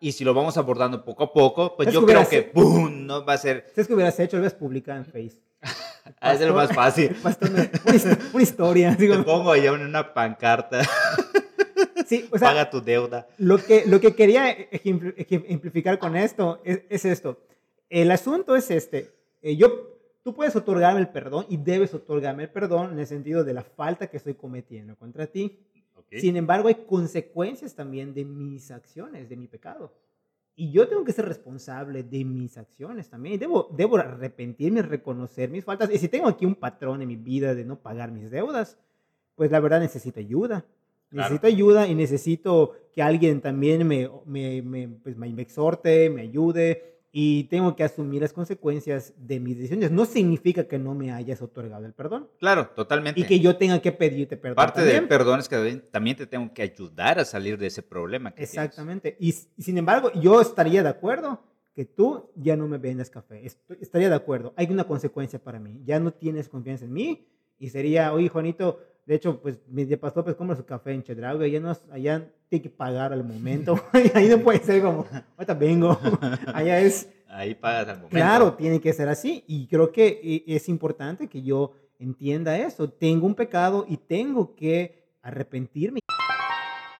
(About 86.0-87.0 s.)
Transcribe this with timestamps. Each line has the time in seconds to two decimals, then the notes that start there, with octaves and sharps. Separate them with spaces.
86.09 E6
86.19 C6
86.29 G5
86.40 C#6
86.50 A#5